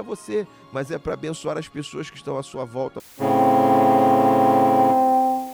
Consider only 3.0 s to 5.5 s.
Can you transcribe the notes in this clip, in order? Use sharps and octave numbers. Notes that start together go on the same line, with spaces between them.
A2 C#3 C4